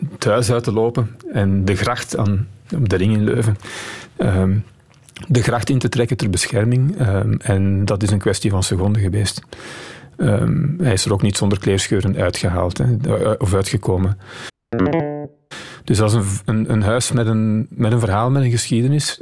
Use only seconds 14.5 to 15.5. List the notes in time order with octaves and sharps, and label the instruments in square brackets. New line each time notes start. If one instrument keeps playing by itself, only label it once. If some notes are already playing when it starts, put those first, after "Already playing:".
[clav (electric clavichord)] A#2
F#2
D3
E3
D3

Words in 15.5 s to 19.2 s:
Dus dat is een, een, een, huis met een, met een verhaal, met een geschiedenis.